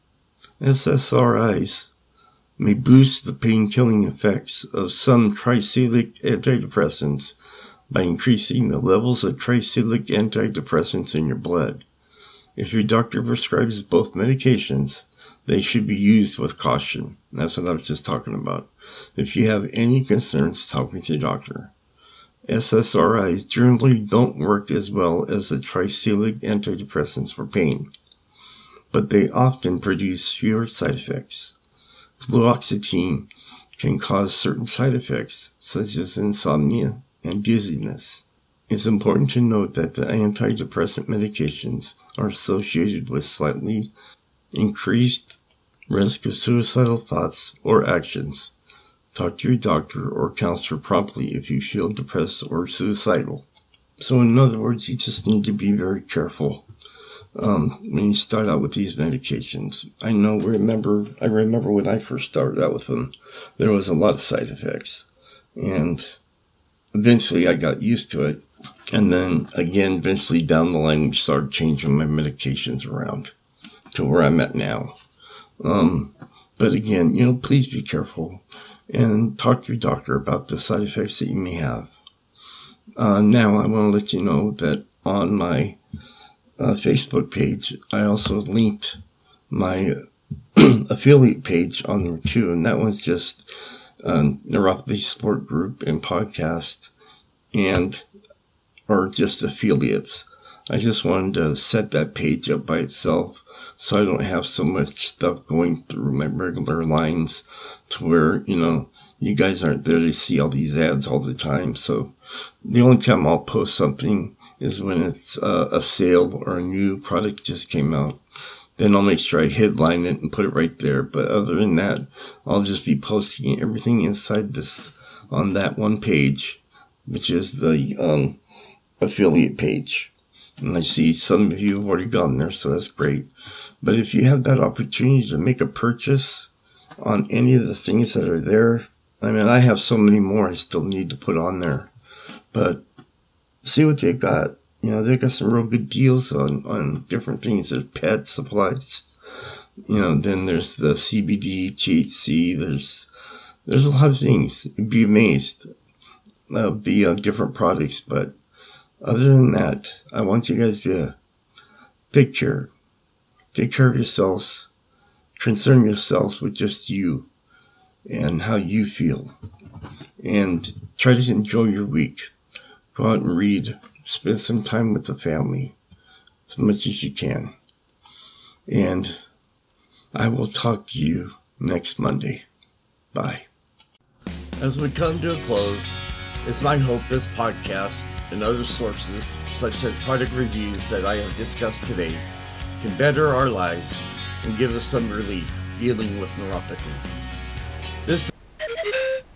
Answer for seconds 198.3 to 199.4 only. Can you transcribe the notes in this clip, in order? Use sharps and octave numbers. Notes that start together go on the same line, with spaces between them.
D#5
A#4
E5
G#4
C5